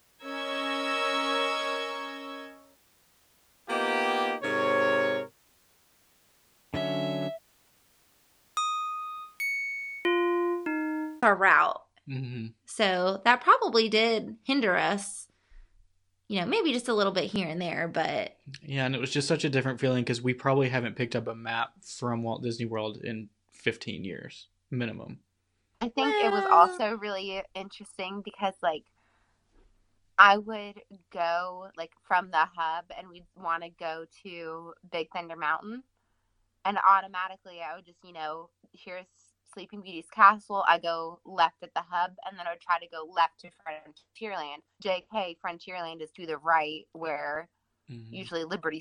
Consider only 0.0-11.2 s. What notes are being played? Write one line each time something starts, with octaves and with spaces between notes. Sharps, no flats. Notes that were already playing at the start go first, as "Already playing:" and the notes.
C#4 A#4 D#5 C#6 E6 G#6
A#3 B3 D#4 F4 G4
G#2 C3 A#4 C#5
D3 F#3 C#4 E5
D#6
C#7
F4
D#4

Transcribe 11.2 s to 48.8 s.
our route? Mm-hmm. So that probably did hinder us. You know, maybe just a little bit here and there, but Yeah, and it was just such a different feeling because we probably haven't picked up a map from Walt Disney World in 15 years minimum. I think it was also really interesting because like I would go like from the hub and we'd want to go to Big Thunder Mountain and automatically I would just, you know, here's Sleeping Beauty's castle. I go left at the hub and then I would try to go left to Frontierland. JK Frontierland is to the right where Mm-hmm. usually Liberty